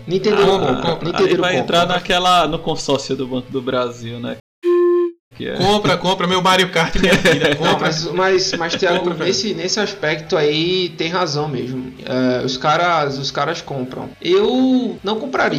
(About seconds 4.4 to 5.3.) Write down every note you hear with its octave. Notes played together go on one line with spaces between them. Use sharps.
F4